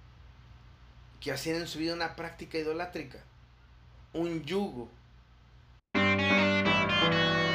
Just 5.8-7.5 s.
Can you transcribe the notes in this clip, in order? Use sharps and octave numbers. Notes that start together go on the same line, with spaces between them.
G2 C4
C#4
G2
D#4
D4
A1 E4
F4
E3
F#4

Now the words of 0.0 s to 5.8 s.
que hacían en su vida una práctica idolátrica, un yugo.